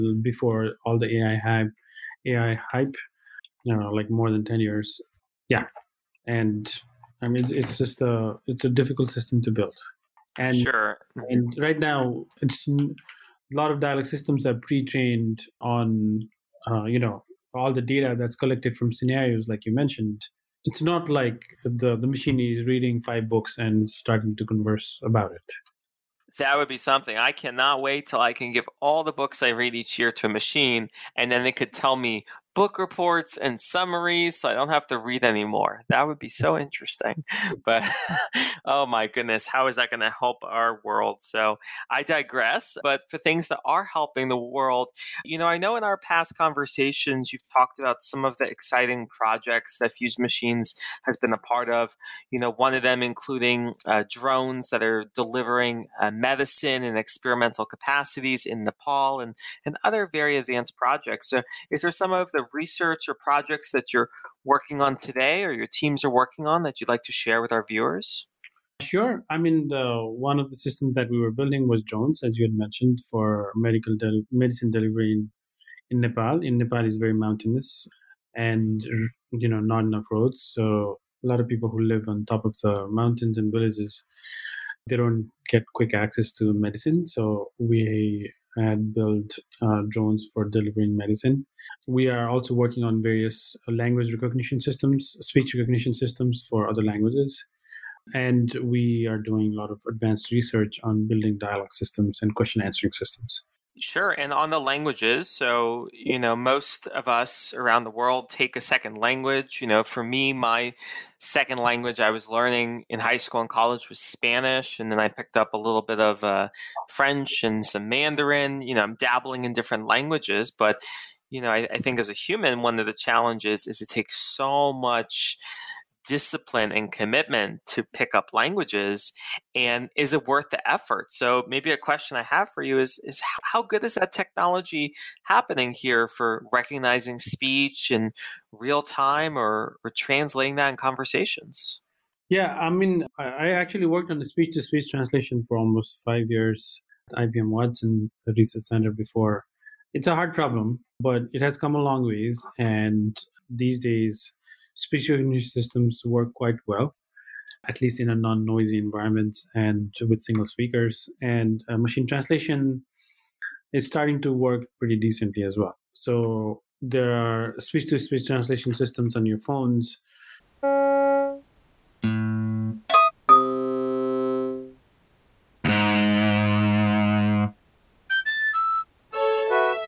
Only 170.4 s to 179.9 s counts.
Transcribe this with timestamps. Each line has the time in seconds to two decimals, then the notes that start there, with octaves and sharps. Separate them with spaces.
170.63 C#4
172.04 A2
172.90 E5 D#6
173.29 C3 D#6
175.65 D#2 G#2
178.09 G6
178.25 A6
178.53 E6
179.13 A4 C#5 E6
179.50 F#4 B4 E5